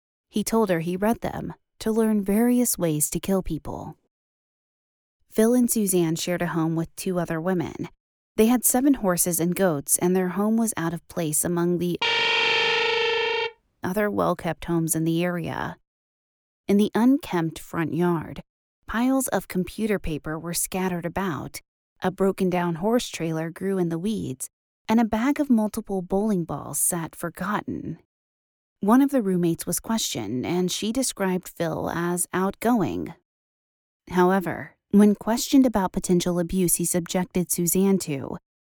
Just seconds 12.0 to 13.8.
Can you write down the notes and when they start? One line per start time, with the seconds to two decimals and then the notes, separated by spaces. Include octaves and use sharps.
12.02 A4 A#4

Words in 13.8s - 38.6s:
other well kept homes in the area. In the unkempt front yard, piles of computer paper were scattered about, a broken down horse trailer grew in the weeds, and a bag of multiple bowling balls sat forgotten. One of the roommates was questioned, and she described Phil as outgoing. However, when questioned about potential abuse he subjected Suzanne to,